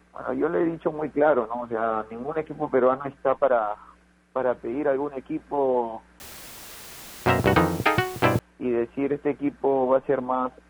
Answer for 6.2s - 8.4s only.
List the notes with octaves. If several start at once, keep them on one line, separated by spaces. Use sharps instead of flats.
F#2 B2 A#3 C5 E5 A#5
C2 G2 F#4
F2 D#3 E3 D#4
D#4 G#4 A4 F5 G5
F#4
G2 B2 E4 C5 D5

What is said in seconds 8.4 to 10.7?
y decir este equipo va a ser más